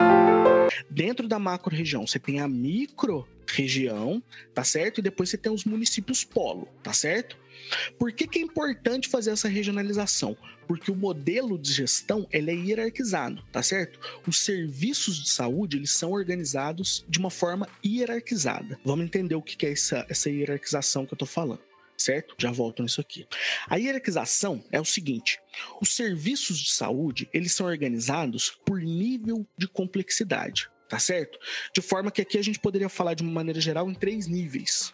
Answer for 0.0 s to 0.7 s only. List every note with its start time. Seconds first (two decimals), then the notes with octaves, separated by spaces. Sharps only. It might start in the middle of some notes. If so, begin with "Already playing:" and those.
Already playing: A2 F3 F4
0.09 G4
0.27 A4
0.45 C5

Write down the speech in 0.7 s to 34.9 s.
Dentro da macro-região, você tem a micro-região, tá certo? E depois você tem os municípios polo, tá certo? Por que, que é importante fazer essa regionalização? Porque o modelo de gestão ele é hierarquizado, tá certo? Os serviços de saúde eles são organizados de uma forma hierarquizada. Vamos entender o que é essa, essa hierarquização que eu tô falando certo? Já volto nisso aqui. A hierarquização é o seguinte: os serviços de saúde eles são organizados por nível de complexidade tá certo? De forma que aqui a gente poderia falar de uma maneira geral em três níveis